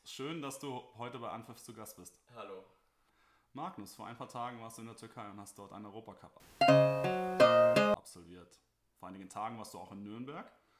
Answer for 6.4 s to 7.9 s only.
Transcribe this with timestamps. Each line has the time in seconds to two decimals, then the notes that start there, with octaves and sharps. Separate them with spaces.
6.61 F5
6.68 C#3 C5 D#5
7.04 F#3
7.40 A#2 C5 D#5
7.76 G#3 C5 D#5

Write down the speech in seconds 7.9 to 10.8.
absolviert. Vor einigen Tagen warst du auch in Nürnberg.